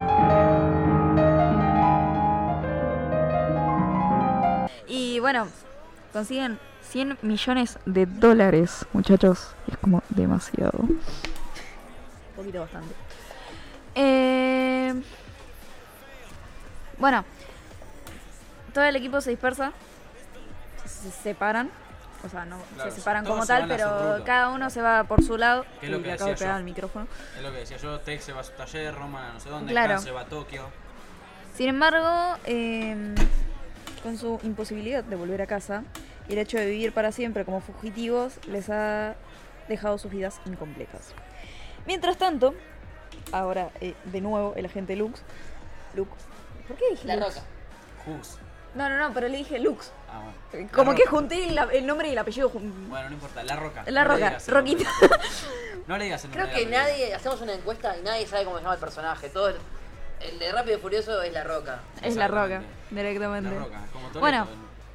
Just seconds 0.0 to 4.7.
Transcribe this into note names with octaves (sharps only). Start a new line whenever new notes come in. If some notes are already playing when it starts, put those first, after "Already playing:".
Already playing: F1 G5
G#5
D#2 D#3 G#3
D#5
F1
D#2 D#3 G#3
D#2 D#5
F5
D#3 G#3
G5
G#5
D#2 B5
D#3 G#3 G#5
D#2 F5
C5
D5
D#3 B3
C5
D#2 D#5
D#5
F5
D#3 B3
G#5
C6
B1 B5
B5
G#5
B2 G#3 C4
G5
F5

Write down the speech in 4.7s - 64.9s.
Y bueno, consiguen 100 millones de dólares, muchachos. Es como demasiado. Un poquito bastante. Eh, bueno, todo el equipo se dispersa. Se separan. O sea, no Claro, se separan como tal, pero cada uno se va por su lado. Es lo que de decía pegar yo. al micrófono. Es lo que decía yo, Tex se va a su taller, Roman a no sé dónde, Claro. Se va a Tokio. Sin embargo, eh, con su imposibilidad de volver a casa y el hecho de vivir para siempre como fugitivos les ha dejado sus vidas incompletas. Mientras tanto, ahora eh, de nuevo el agente Lux. Lux. ¿Por qué dije La Lux? roca. Hughes. No, no, no, pero le dije Lux. Ah, bueno. La Como que Roca. junté el nombre y el apellido. Bueno, no importa, La Roca. La No le Roca. Roquita. No le digas el Creo nombre que la película. nadie, hacemos una encuesta y nadie sabe cómo se llama el personaje. Todo el, el de Rápido y Furioso es la roca. Es la roca, directamente. La Roca, como. Bueno.